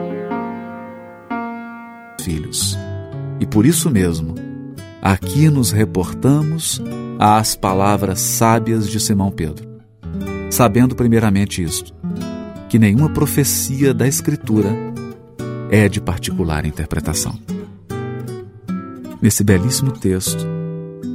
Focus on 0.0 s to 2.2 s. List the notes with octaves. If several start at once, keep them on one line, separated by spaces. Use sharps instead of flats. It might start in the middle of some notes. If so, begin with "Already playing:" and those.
Already playing: F3 G#3
G#3
A#3
A#3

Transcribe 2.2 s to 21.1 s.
filhos. E por isso mesmo, Aqui nos reportamos às palavras sábias de Simão Pedro, sabendo primeiramente isto, que nenhuma profecia da Escritura é de particular interpretação. Nesse belíssimo texto,